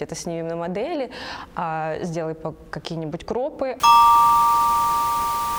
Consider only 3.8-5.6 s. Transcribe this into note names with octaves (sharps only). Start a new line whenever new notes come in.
A#5 D6